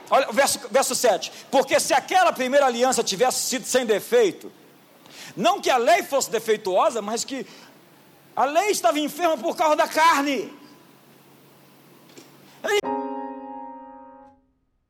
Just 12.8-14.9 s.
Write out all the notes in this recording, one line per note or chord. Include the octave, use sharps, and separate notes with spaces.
C4 C#4 G#4 G#5 A#5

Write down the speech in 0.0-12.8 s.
olha o verso, verso 7: Porque se aquela primeira aliança tivesse sido sem defeito, não que a lei fosse defeituosa, mas que a lei estava enferma por causa da carne. É